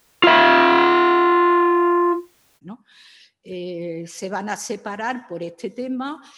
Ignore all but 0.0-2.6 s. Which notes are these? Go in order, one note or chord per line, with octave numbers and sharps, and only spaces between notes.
F4 E5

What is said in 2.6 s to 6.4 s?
¿no? Eh, se van a separar por este tema